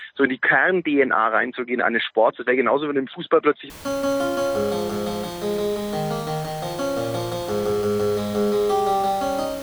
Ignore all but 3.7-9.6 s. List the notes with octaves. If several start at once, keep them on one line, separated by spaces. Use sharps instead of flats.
C#4
C#4
F4
C#4
G#2
F3
G#2
F3
F3
G#3
G#3
G#3
D#3
A#3
D#3
D#3
F3
C#4
A#2
F3
F3
G#2
G#2
G#2
G#2
G#3
G#2
G#3
G4
G3
G3
C#4
D#4